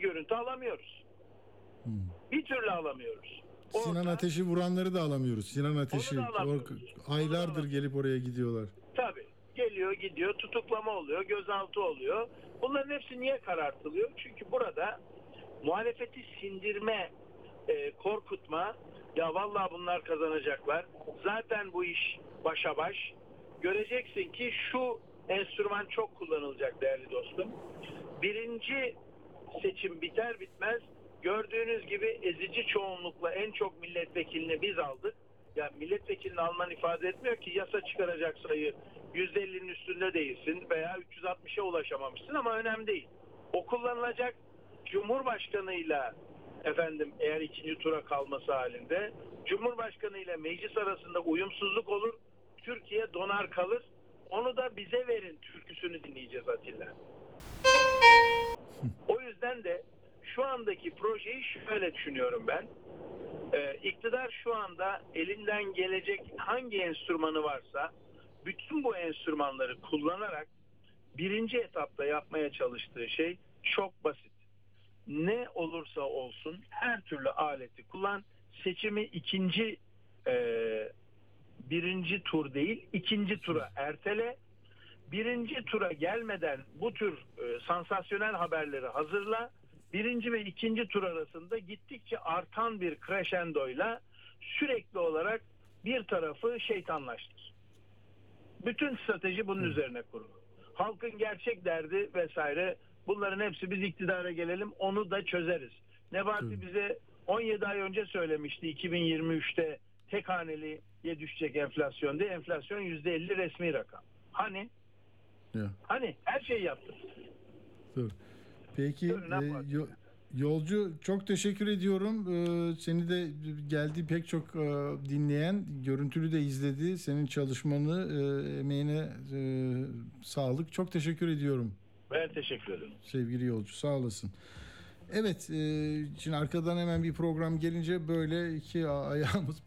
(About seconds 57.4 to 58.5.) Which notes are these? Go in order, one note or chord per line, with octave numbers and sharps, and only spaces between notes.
C5
A#4